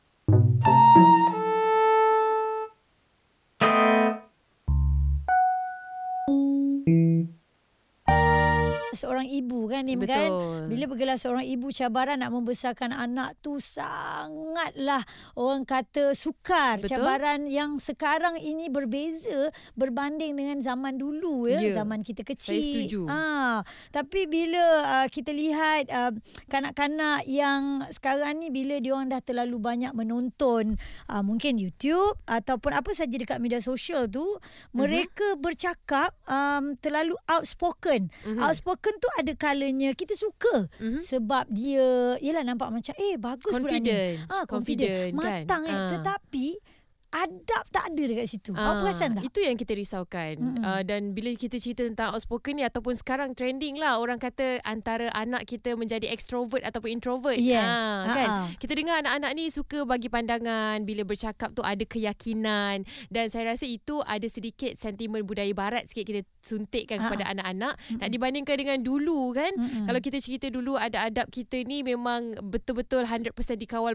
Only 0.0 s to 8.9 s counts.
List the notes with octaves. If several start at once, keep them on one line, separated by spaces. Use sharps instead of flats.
G#2 B2
C3 A3 A5 A#5
F3 F#3 E4
A4
A3 B3 D#5 G5 C6
C#2
F#5
C#4
E3
D#2 A#4 D5 G5 A#5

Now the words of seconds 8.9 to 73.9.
seorang ibu kan Nim kan. Betul. Bila bergelar seorang ibu cabaran nak membesarkan anak tu sangatlah orang kata sukar. Betul. Cabaran yang sekarang ini berbeza berbanding dengan zaman dulu ya, Ya. zaman kita kecil. Saya setuju. Ah, tapi bila uh, kita lihat uh, kanak-kanak yang sekarang ni bila dia orang dah terlalu banyak menonton uh, mungkin YouTube ataupun apa saja dekat media sosial tu, Mhm. mereka bercakap um, terlalu outspoken. Mhm. Outspoken tu ada kalanya kita suka sebab dia yalah nampak macam eh bagus budak ni. Confident. Ah, confident. Confident, kan? Matang eh. Ah. Tetapi adab tak ada dekat situ. Ah, Apa perasan tak? Itu yang kita risaukan. Uh, dan bila kita cerita tentang outspoken ni ataupun sekarang trending lah orang kata antara anak kita menjadi extrovert ataupun introvert. Yes. Ah, kan? Ah, ah. Kita dengar anak-anak ni suka bagi pandangan bila bercakap tu ada keyakinan dan saya rasa itu ada sedikit sentimen budaya barat sikit kita suntikkan Ah. kepada anak-anak nak dibandingkan dengan dulu kan. Kalau kita cerita dulu ada adab kita ni memang betul-betul 100% dikawal